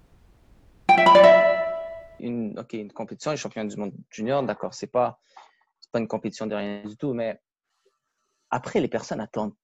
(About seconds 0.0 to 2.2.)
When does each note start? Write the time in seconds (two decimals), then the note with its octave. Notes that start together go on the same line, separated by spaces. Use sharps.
0.89 G5
0.98 E5
1.06 B5
1.15 D5
1.24 E5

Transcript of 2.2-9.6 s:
une, ok, une compétition, les champions du monde junior, d'accord, c'est pas, pas une compétition de rien du tout, mais après, les personnes attendent